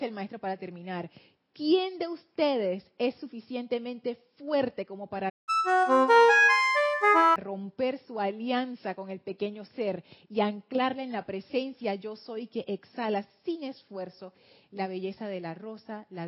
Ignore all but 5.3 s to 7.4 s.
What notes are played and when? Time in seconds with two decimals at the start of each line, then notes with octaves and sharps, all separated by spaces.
5.49 E6
5.66 F#4
5.88 C4
6.09 A#4
6.29 G#5
6.49 C6
6.76 D5
7.02 G#4
7.15 E4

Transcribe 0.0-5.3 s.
el maestro para terminar, ¿quién de ustedes es suficientemente fuerte como para